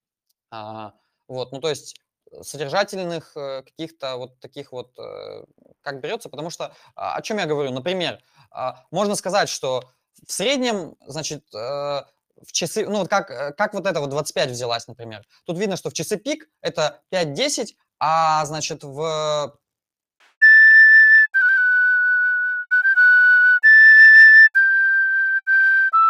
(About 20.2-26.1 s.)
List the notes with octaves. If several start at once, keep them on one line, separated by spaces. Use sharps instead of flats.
A6
G6
F#6
G6
F#6
F#6
G6
F#6
A6
G6
G6
E6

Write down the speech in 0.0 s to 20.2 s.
А, Вот, ну то есть э, содержательных каких-то вот таких вот, как берется, потому что а, о чем я говорю? Например, а, можно сказать, что в среднем, значит, в часы, ну вот как, э, как вот это вот 25 взялась, например. Тут видно, что в часы пик это 5-10, а значит в